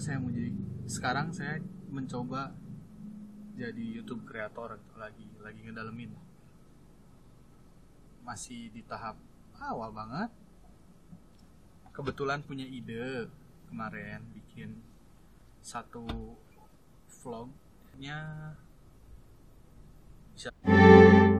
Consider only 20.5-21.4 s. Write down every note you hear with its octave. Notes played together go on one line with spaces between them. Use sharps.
F#2 F#3 G#3 C4 G4 A4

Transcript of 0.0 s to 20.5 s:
saya mau jadi sekarang saya mencoba jadi YouTube kreator gitu, lagi lagi ngedalemin. Masih di tahap awal banget. Kebetulan punya ide kemarin bikin satu vlognya. Bisa